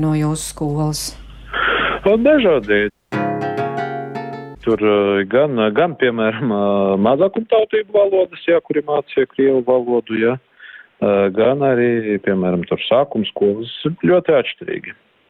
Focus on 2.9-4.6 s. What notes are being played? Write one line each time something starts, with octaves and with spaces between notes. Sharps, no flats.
G#2 C#3 F3 B4
F3 C4
C#3 A#3 C#4
F4 G4 F#5
A#3 A4
A4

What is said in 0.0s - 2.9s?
no jūsu skolas? Dažādi